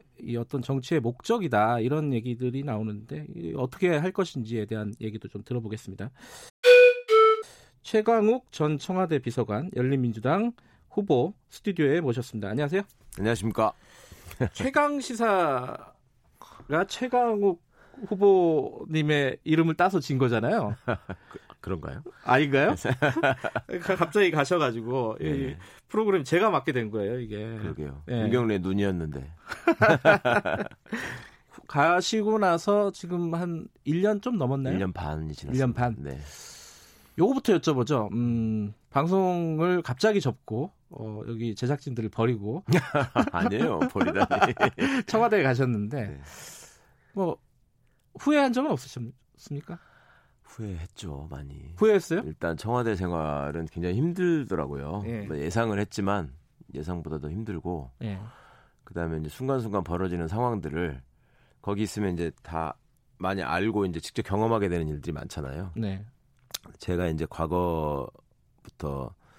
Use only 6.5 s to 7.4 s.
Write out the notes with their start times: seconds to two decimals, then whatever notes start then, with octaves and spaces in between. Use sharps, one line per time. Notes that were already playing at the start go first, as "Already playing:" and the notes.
6.65 B4
7.09 A4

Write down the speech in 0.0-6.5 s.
이 어떤 정치의 목적이다 이런 얘기들이 나오는데 어떻게 할 것인지에 대한 얘기도 좀 들어보겠습니다.